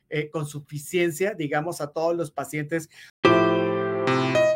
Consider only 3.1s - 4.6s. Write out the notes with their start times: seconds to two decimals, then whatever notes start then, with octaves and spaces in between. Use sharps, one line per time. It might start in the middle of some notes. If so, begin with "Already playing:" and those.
3.25 A2 F3 E4 G4 C5 D6
4.07 C3
4.35 D#5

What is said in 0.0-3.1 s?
eh, con suficiencia, digamos, a todos los pacientes